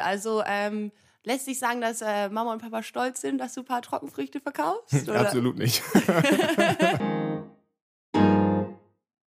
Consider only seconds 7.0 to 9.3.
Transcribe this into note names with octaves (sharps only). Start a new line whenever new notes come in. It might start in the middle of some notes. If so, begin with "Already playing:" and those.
Already playing: F2 D#3 G#3 C#4
G2 F3 A#3 D#4 G#4